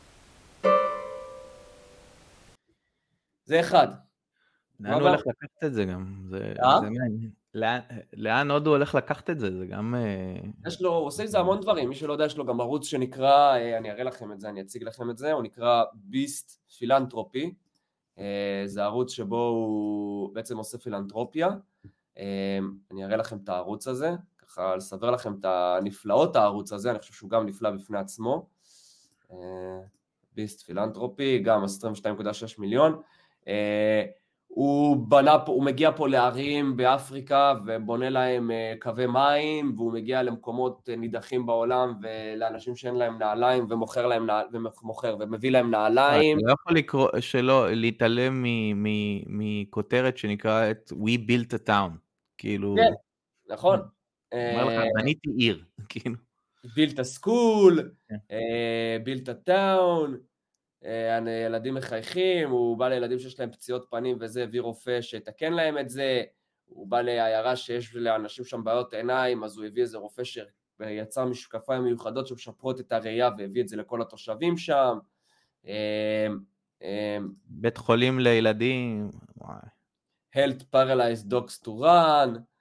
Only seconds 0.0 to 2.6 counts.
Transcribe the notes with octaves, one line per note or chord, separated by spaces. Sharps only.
A4 B4 C5 D5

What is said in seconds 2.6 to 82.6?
זה אחד. לאן הוא הולך לקחת את זה גם? זה, אה? זה מעניין. לאן, לאן עוד הוא הולך לקחת את זה? זה גם... אה, יש לו, הוא עושה עם זה המון דברים, מי שלא יודע, יש לו גם ערוץ שנקרא, אה, אני אראה לכם את זה, אני אציג לכם את זה, הוא נקרא ביסט פילנטרופי, זה ערוץ שבו הוא בעצם עושה פילנטרופיה. אה, אני אראה לכם את הערוץ הזה, ככה לסבר לכם את הנפלאות הערוץ הזה, אני חושב שהוא גם נפלא בפני עצמו. ביסט פילנטרופי, גם 22.6 מיליון. הוא בנה פה, הוא מגיע פה לערים באפריקה ובונה להם אה, קווי מים והוא מגיע למקומות אה, נידחים בעולם ולאנשים שאין להם נעליים ומוכר להם נעל, ומוכר ומביא להם נעליים. אתה לא יכול לקרוא, שלא, להתעלם מכותרת שנקראת We built a town, כאילו... כן, נכון. אומר לך, אה, בניתי עיר, כאילו. built a school, כן. built a town. ילדים מחייכים, הוא בא לילדים שיש להם פציעות פנים וזה, הביא רופא שיתקן להם את זה, הוא בא לעיירה שיש לאנשים שם בעיות עיניים, אז הוא הביא איזה רופא שיצר משקפיים מיוחדות שמשפרות את הראייה והביא את זה לכל התושבים שם. אמ, אמ, בית חולים לילדים, Health Paralyzed Dogs to Run,